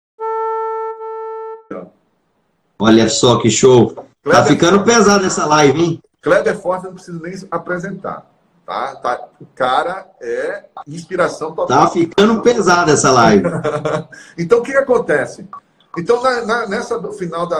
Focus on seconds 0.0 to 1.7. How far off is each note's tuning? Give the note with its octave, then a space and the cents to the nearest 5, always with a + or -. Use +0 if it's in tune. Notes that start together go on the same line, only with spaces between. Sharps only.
A4 +20
A4 +15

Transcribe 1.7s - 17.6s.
ó. Olha só que show. Tá Kleber ficando Fortes. pesado essa live, hein? Kleber Fortes eu não preciso nem apresentar. Tá? Tá? O cara é inspiração total. Tá ficando pesada essa live. Então, o que, acontece? Então, na, na- nessa final da